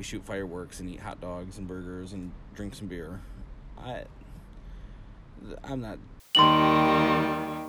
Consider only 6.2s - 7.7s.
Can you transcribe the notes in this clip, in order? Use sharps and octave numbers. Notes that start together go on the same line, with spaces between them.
D#2 D#3 G3 C6 F#7